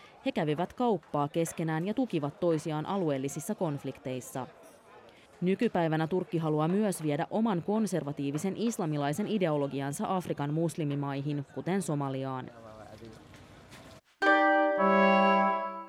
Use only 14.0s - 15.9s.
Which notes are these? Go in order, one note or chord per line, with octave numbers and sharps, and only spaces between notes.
D#4 G4 D5
G3 E4 C#5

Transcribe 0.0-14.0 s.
He kävivät kauppaa keskenään ja tukivat toisiaan alueellisissa konflikteissa. Nykypäivänä Turkki haluaa myös viedä oman konservatiivisen islamilaisen ideologiansa Afrikan muslimimaihin, kuten Somaliaan.